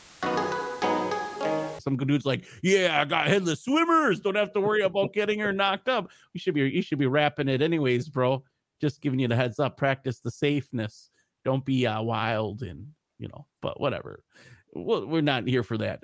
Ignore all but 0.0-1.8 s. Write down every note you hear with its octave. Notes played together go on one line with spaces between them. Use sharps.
F#2 D#3 B3 F#4
G#4
B4
G#2 F#3 B3 D#4 G#4
G#4
D#3 G#3 C#4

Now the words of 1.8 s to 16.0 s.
Some good dudes like, yeah, I got headless swimmers. Don't have to worry about getting her knocked up. You should be you should be wrapping it anyways, bro. Just giving you the heads up. Practice the safeness. Don't be uh, wild and you know. But whatever. We're not here for that.